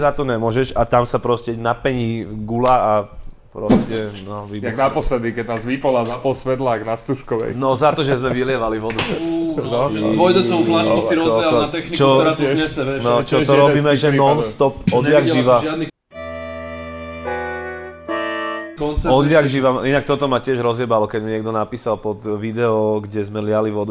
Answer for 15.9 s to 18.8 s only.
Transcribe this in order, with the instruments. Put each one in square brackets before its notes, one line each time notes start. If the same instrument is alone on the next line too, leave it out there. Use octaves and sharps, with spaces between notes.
[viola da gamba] E2 D5 [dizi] E5
[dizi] F#4 [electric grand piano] B4 C5 G#5
[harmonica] A3 D5 [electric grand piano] E4 [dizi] D#5